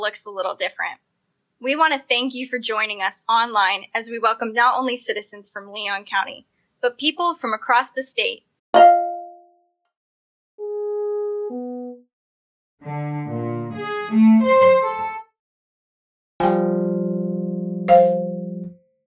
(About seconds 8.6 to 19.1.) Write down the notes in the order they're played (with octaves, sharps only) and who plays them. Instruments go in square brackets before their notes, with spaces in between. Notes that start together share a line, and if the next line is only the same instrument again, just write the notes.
[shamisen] F4 D#5 F5
[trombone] G#4
B3
[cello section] D3
A#2
G#4
A3
C5
A4
[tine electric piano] F3 G3 [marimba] G5 G#5
[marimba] C5 F5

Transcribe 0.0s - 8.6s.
looks a little different. We want to thank you for joining us online as we welcome not only citizens from Leon County, but people from across the state